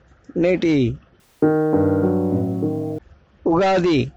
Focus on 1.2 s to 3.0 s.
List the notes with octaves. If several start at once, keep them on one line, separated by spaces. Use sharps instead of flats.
D#3
G2
F#3
A1
D#3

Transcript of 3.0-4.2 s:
ఉగాది